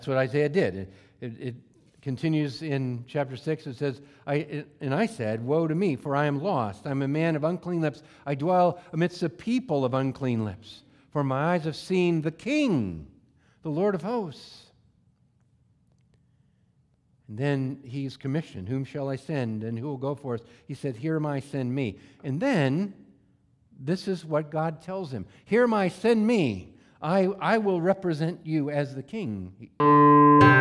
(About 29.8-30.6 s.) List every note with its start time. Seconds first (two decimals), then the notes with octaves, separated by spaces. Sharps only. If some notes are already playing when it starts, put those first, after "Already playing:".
Already playing: D3
30.41 C3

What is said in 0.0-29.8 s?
what Isaiah did. It, it, it continues in chapter 6. It says, I, And I said, Woe to me, for I am lost. I'm a man of unclean lips. I dwell amidst a people of unclean lips. For my eyes have seen the King, the Lord of hosts. And then he's commissioned. Whom shall I send, and who will go for us? He said, Here am I, send me. And then this is what God tells him Here am I, send me. I, I will represent you as the king,